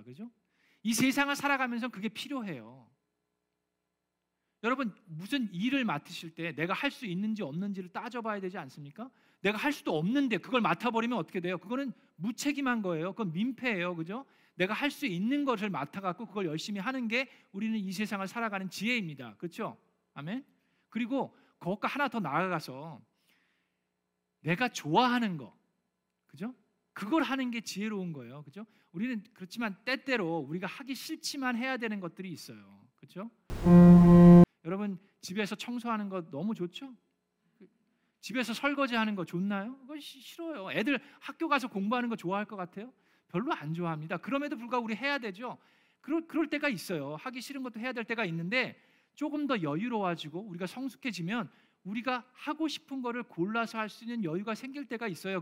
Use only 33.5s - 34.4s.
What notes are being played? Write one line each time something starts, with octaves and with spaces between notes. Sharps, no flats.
F3
F3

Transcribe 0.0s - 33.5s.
그죠? 이 세상을 살아가면서 그게 필요해요. 여러분 무슨 일을 맡으실 때 내가 할 수 있는지 없는지를 따져봐야 되지 않습니까? 내가 할 수도 없는데 그걸 맡아버리면 어떻게 돼요? 그거는 무책임한 거예요. 그건 민폐예요, 그죠? 내가 할 수 있는 것을 맡아갖고 그걸 열심히 하는 게 우리는 이 세상을 살아가는 지혜입니다. 그렇죠? 아멘. 그리고 그것과 하나 더 나아가서 내가 좋아하는 거, 그죠? 그걸 하는 게 지혜로운 거예요, 그죠? 우리는 그렇지만 때때로 우리가 하기 싫지만 해야 되는 것들이 있어요, 그죠?